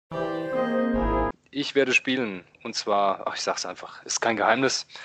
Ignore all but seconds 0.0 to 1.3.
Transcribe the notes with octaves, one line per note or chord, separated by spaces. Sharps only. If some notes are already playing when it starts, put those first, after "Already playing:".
E3 G4 C5 D5
A#3 C4 G#4 D#5
G#1 A#3 D4 E4 G#4 A#4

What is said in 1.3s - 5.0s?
ich werde spielen und zwar, ach, ich sag's einfach, ist kein Geheimnis